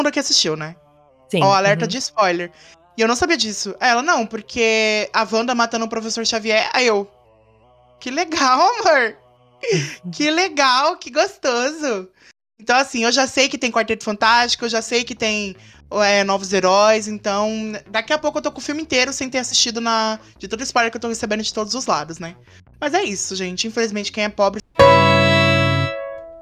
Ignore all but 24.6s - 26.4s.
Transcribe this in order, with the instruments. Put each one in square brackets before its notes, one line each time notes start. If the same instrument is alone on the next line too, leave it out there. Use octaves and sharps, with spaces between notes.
[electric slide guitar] G2 C#3 G3 [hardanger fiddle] E4 E5 [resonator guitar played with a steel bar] B4 [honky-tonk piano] C#5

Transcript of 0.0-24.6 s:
mundo aqui assistiu, né? Sim. Ó, alerta uhum. de spoiler. E eu não sabia disso. Aí Ela, não, porque a Wanda matando o professor Xavier. Aí eu. Que legal, amor. que legal, que gostoso. Então, assim, eu já sei que tem Quarteto Fantástico, eu já sei que tem é, novos heróis. Então, daqui a pouco eu tô com o filme inteiro sem ter assistido na de todo o spoiler que eu tô recebendo de todos os lados, né? Mas é isso, gente. Infelizmente, quem é pobre